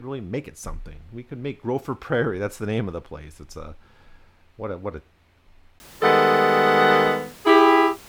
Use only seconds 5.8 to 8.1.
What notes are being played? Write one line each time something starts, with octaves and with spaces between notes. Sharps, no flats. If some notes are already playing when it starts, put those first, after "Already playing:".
D#3 G3 G#3 B3 A4 F#5
E4 G4 G#4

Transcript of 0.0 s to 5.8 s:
really make it something. We could make Gopher Prairie. That's the name of the place. It's a what a what a